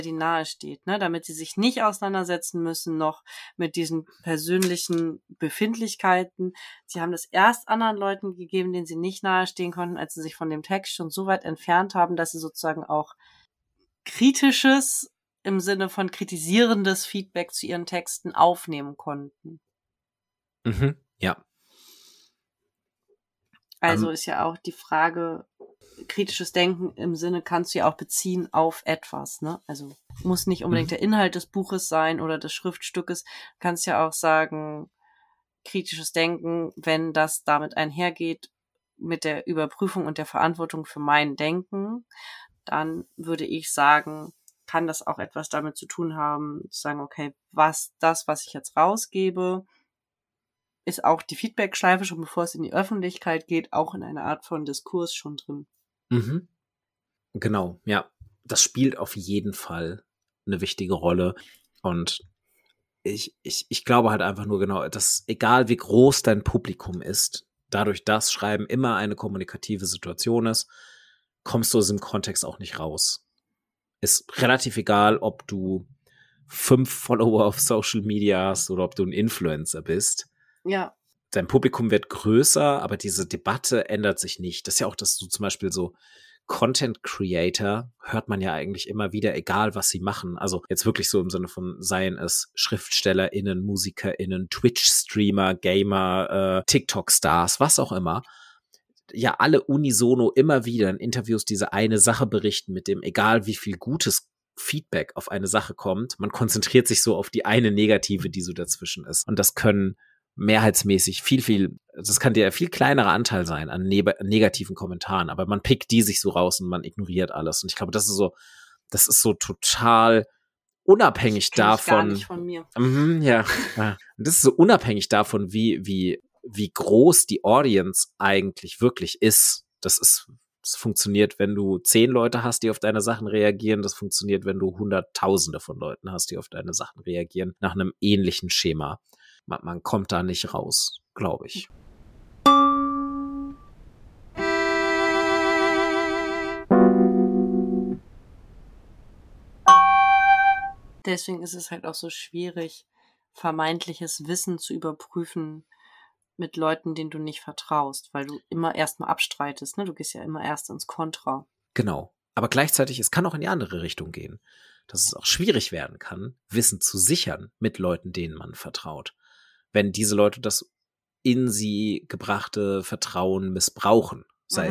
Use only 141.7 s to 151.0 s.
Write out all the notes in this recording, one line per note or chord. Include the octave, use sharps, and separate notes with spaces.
C#4 D6
E4 G4
G3 B3 F4 F#4
G5 C#6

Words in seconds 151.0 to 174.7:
Deswegen ist es halt auch so schwierig, vermeintliches Wissen zu überprüfen mit Leuten, denen du nicht vertraust, weil du immer erstmal abstreitest, ne? Du gehst ja immer erst ins Kontra. Genau. Aber gleichzeitig, es kann auch in die andere Richtung gehen. Dass es auch schwierig werden kann, Wissen zu sichern mit Leuten, denen man vertraut. Wenn diese Leute das in sie gebrachte Vertrauen missbrauchen, sei mhm.